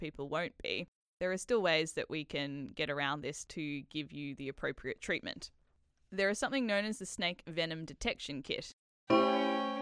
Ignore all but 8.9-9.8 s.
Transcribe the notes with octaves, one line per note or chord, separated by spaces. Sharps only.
A3 C#4 E4 G4 C5 G5 C#6